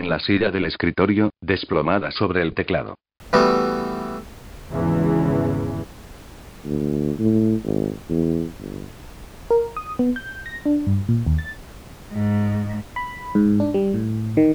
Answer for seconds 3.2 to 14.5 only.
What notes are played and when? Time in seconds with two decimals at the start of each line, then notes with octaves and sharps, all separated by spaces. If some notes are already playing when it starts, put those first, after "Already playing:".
3.33 E3 G3 A3 B3 F#4
4.72 G#1 E2 C#3 E3
6.65 D2
7.19 A2
7.64 G#1
8.10 E2
8.58 G1
9.51 A#4
9.77 D#6
9.99 B3
10.16 G6
10.46 A#6
10.66 D4
10.87 G2
11.09 A#2
11.26 D#2
11.39 A6
12.13 G#2
12.96 B5
13.35 G#2
13.60 D4
13.74 G3
13.94 A2
14.37 D#3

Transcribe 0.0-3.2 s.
en la silla del escritorio, desplomada sobre el teclado.